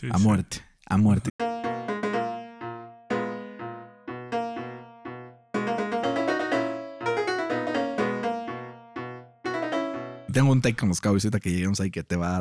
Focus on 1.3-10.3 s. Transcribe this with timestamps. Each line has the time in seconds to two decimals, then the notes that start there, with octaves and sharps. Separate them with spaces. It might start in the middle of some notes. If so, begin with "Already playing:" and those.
1.40 A#3
1.64 B2 A#3
1.88 G#3
2.03 G#3
2.13 A#2 A#3
2.61 A#2
3.10 A#2 G#3 B3
3.59 A#2
4.08 B2
4.32 A#3
4.56 B2
5.05 B2
5.54 B2 G#3
5.67 A#3
5.78 G#3
5.92 A#3
6.03 A#2 A#3 C#4
6.16 C#4 E4
6.28 D#4 F#4
6.39 D#4 F#4
6.52 A#2 C#4 E4
7.01 A#2
7.06 A#4
7.17 G#4
7.27 F#4
7.38 E4
7.50 A#2 B3 D#4
7.67 D#4
7.74 A#3 C#4
7.98 B2 G#3 B3
8.23 A#3
8.47 B2
8.96 B2
9.44 B2 F#4
9.54 E4
9.62 D#4
9.72 C#4 E4
9.93 B2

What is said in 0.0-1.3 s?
a muerte. A muerte.